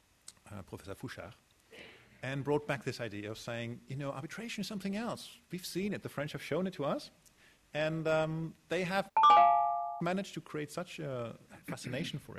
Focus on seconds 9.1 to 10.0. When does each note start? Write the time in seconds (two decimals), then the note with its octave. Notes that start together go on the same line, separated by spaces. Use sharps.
9.17 A5
9.23 D6
9.30 G#5
9.37 F5